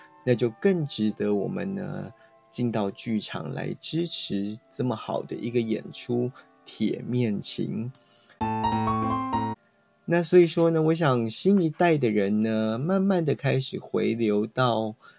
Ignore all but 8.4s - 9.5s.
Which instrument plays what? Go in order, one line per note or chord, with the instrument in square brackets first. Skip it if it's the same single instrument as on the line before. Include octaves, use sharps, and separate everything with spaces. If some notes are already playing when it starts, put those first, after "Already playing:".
[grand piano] A2 A5
A#5
A2
C#6
C4
C6
A2 A#5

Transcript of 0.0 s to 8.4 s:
那就更值得我们呢进到剧场来支持这么好的一个演出《铁面情》。